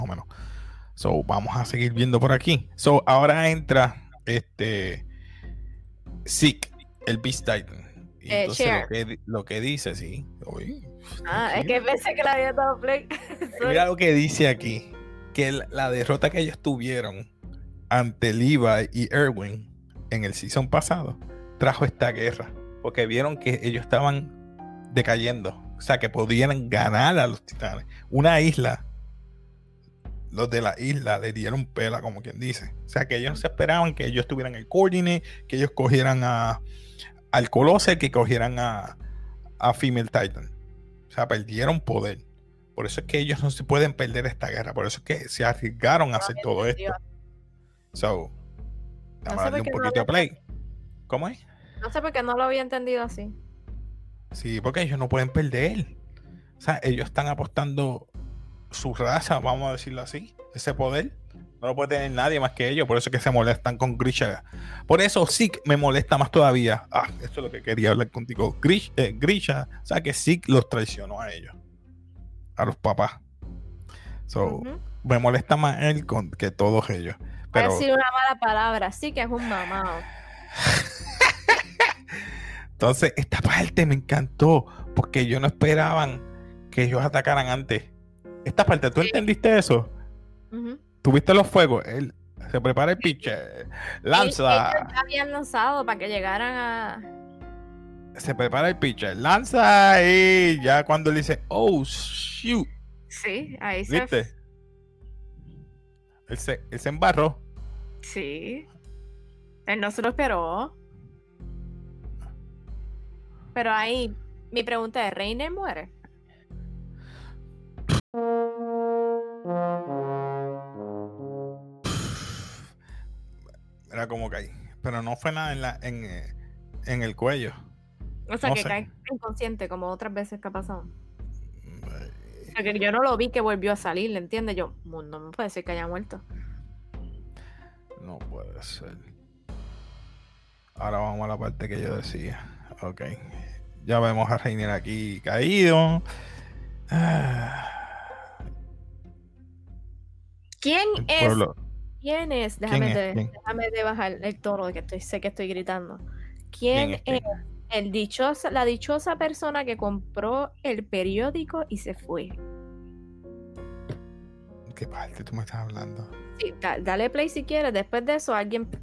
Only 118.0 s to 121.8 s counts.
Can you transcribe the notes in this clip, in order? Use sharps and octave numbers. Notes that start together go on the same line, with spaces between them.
A#3
A#3
F3
C#3
G#2
C#3